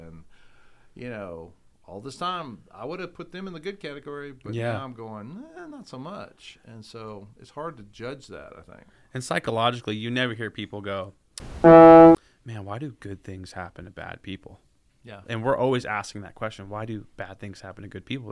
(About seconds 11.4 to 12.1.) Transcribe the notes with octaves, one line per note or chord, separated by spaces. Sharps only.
E3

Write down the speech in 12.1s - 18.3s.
"Man, why do good things happen to bad people?" Yeah. And we're always asking that question: Why do bad things happen to good people?